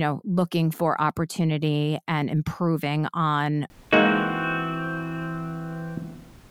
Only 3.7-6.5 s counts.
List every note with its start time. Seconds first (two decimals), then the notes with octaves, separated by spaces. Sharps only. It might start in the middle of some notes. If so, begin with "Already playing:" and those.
3.93 E3 G#3 A#3 C4 D#4 F#4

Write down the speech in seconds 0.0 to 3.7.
know looking for opportunity and improving on